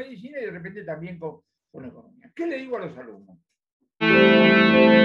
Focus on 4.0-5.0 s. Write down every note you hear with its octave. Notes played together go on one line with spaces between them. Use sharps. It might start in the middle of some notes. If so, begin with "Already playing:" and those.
Already playing: E3 A3
G3 C4
E3
G3 C4